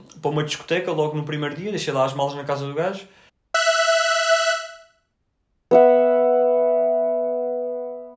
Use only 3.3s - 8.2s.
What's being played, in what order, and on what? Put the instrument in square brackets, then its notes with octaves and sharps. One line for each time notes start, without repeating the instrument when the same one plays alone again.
[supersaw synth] E5 F#6
[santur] B3 E5 F#5